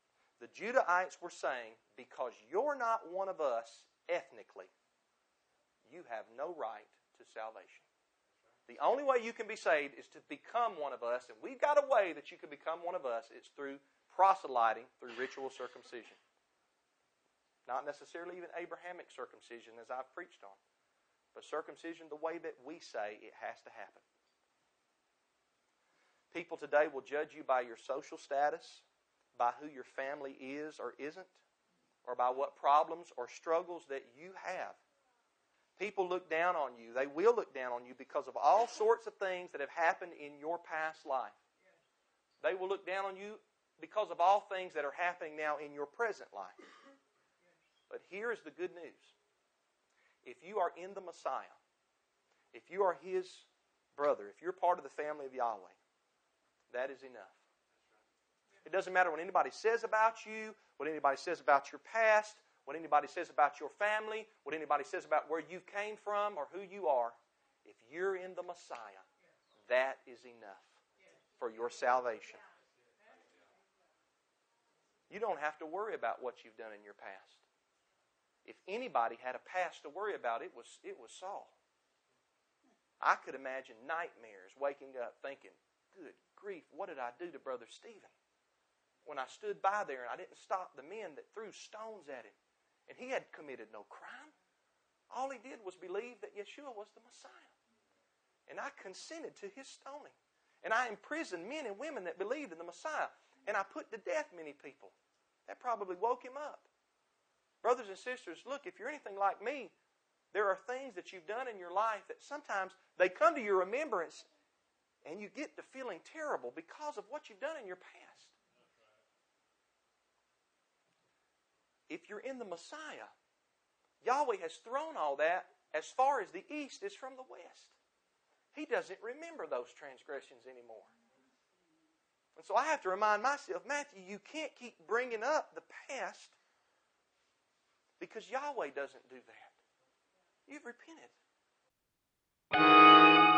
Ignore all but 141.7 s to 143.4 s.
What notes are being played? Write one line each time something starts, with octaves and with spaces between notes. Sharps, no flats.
D#3 E3 G#4 F#5 D#6